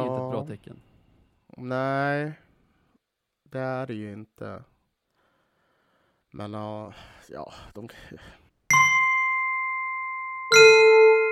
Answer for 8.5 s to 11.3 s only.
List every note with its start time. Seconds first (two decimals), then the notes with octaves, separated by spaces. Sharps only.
8.71 C6 C7
10.52 A4 F6 C7 D#7